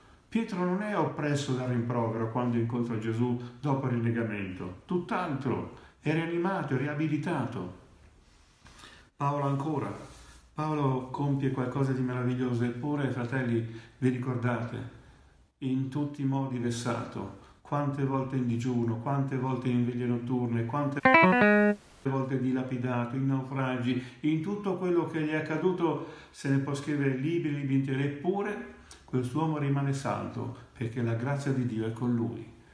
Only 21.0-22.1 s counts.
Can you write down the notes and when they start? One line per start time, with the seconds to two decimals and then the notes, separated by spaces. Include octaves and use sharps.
21.05 C4
21.14 E4
21.23 F#3
21.32 B3
21.41 G#3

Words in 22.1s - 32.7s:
volte dilapidato, in naufragi, in tutto quello che gli è accaduto se ne può scrivere libri, libri interi, eppure quest'uomo rimane saldo perché la grazia di Dio è con lui,